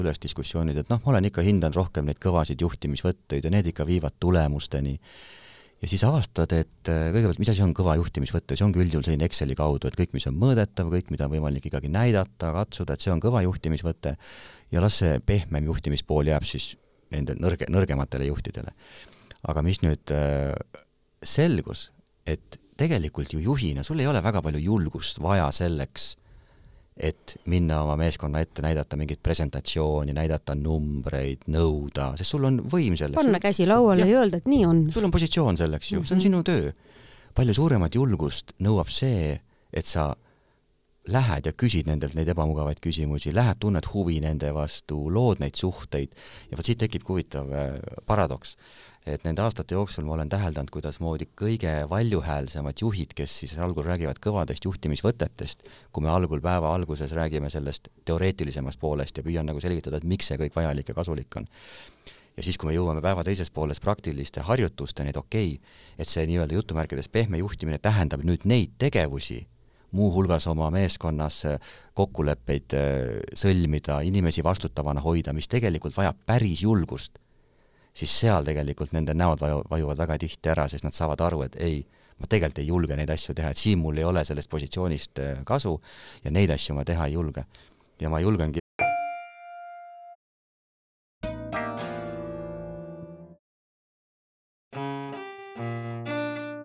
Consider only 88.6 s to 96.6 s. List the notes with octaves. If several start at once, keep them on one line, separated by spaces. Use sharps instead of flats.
F5 D7
A1 B3 D#4 B4
A#3 D4 D#4 G4 E5
E2 E3 F3
C#3
G4
A#2
D4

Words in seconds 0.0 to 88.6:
üles diskussioonid, et noh, ma olen ikka hindanud rohkem neid kõvasid juhtimisvõtteid ja need ikka viivad tulemusteni. Ja siis avastad, et äh, kõigepealt, mis asi on kõva juhtimisvõte, see ongi üldjuhul selline Exceli kaudu, et kõik, mis on mõõdetav, kõik, mida on võimalik ikkagi näidata, katsuda, et see on kõva juhtimisvõte ja las see pehmem juhtimispool jääb siis nende nõrge, nõrgematele juhtidele. aga mis nüüd äh, selgus, et tegelikult ju juhina sul ei ole väga palju julgust vaja selleks, et minna oma meeskonna ette, näidata mingit presentatsiooni, näidata numbreid, nõuda, sest sul on võim selleks. panna käsi lauale ja, öelda, et nii on. sul on positsioon selleks ju mm, -hmm. see on mhm. sinu töö. palju suuremat julgust nõuab see, et sa lähed ja küsid nendelt neid ebamugavaid küsimusi, lähed, tunned huvi nende vastu, lood neid suhteid ja vot siit tekibki huvitav äh, paradoks et nende aastate jooksul ma olen täheldanud, kuidasmoodi kõige valjuhäälsemad juhid, kes siis algul räägivad kõvadest juhtimisvõtetest, kui me algul päeva alguses räägime sellest teoreetilisemast poolest ja püüan nagu selgitada, et miks see kõik vajalik ja kasulik on. ja siis, kui me jõuame päeva teises pooles praktiliste harjutusteni, et okei okay,, et see nii-öelda jutumärkides pehme juhtimine tähendab nüüd neid tegevusi, muuhulgas oma meeskonnas kokkuleppeid äh, sõlmida, inimesi vastutavana hoida, mis tegelikult vajab päris julgust siis seal tegelikult nende näod vaju, vajuvad väga tihti ära, sest nad saavad aru, et ei, ma tegelikult ei julge neid asju teha, et siin mul ei ole sellest positsioonist äh, kasu ja neid asju ma teha ei julge. ja ma julgengi